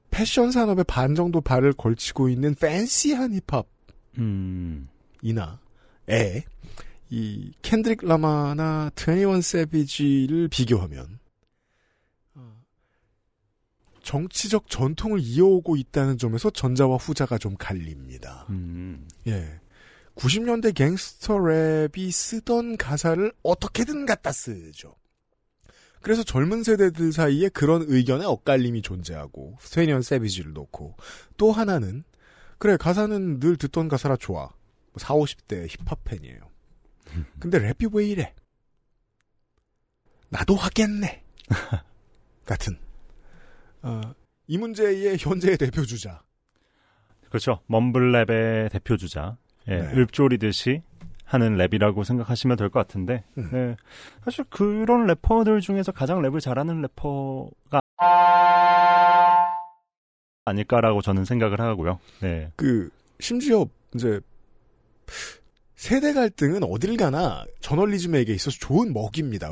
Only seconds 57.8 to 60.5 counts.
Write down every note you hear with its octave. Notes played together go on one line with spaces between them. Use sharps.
F5 A5 C6